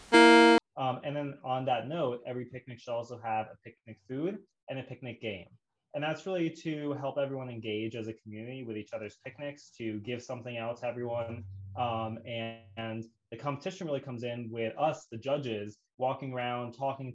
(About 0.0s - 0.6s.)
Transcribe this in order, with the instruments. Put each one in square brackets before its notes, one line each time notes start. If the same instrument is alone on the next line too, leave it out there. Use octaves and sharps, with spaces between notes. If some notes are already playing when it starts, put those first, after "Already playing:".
[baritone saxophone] A#3 [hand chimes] E4